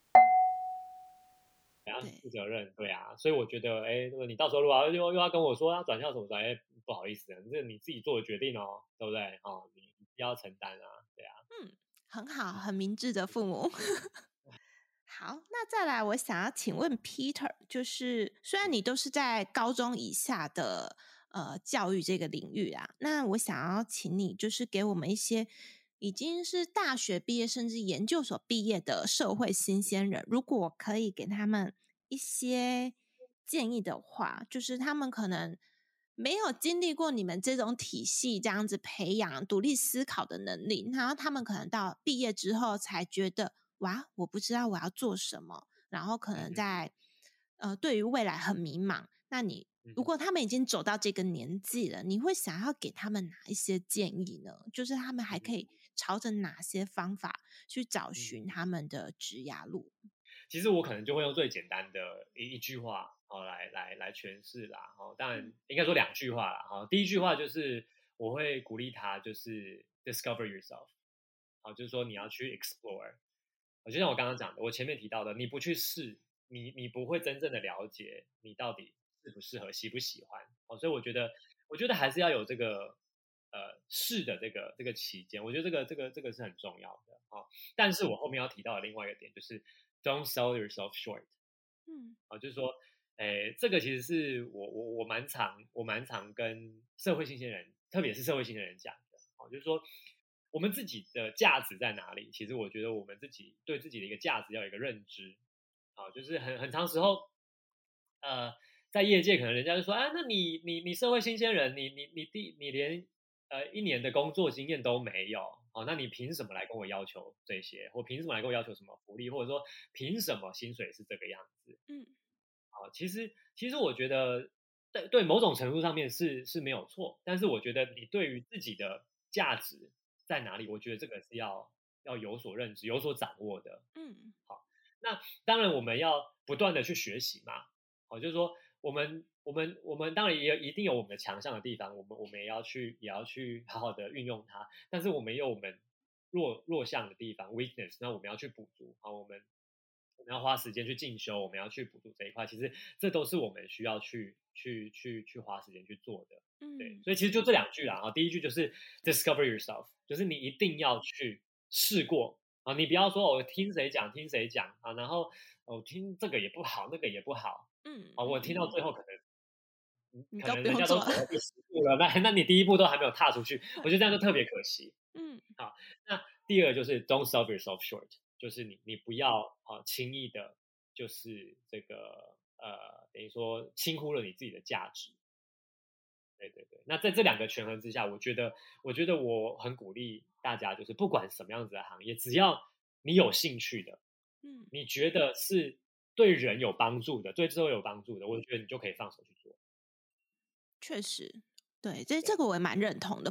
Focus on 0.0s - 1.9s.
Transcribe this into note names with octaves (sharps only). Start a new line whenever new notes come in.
F#5